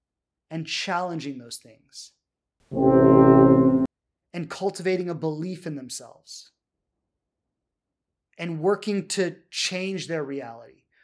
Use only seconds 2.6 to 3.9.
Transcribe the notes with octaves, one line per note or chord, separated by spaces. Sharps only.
A1 C3 C4